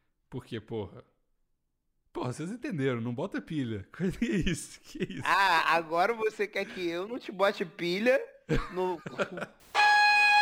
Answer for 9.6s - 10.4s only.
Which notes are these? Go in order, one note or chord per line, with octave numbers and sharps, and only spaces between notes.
G#5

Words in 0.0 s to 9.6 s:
Porque, porra. Porra, vocês entenderam, não bota pilha. Que isso, que isso. Ah, agora você quer que eu não te bote pilha no.